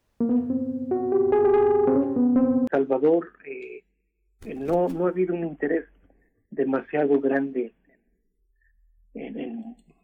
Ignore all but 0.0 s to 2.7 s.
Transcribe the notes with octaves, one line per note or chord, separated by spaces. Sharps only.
A#3
B3
C4
F#4
G4
G#4
G4
G#4
C4
C#4
B3
C4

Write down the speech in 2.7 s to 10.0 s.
Salvador no, no ha habido un interés demasiado grande en,